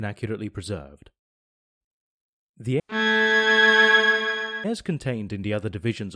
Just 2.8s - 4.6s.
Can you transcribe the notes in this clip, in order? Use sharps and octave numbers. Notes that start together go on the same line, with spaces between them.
A3 G#6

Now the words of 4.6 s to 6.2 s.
airs contained in the other divisions